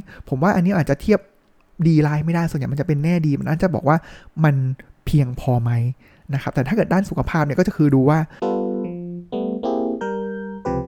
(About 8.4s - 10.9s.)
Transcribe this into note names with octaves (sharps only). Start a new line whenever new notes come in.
G3 B3 F4 A4 B4
F3
G3 A3 B3
A#3 C4 E4 G4 G#4
G3 A#4 G6
C#2 C3 F3 G4 B4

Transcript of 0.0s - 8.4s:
ผมว่าอันนี้อาจจะเทียบดีไลน์ไม่ได้ส่วนใหญ่มันจะเป็นแน่ดี มันอาจจะบอกว่ามันเพียงพอไหมนะครับ แต่ถ้าเกิดด้านสุขภาพเนี่ยก็จะคือดูว่า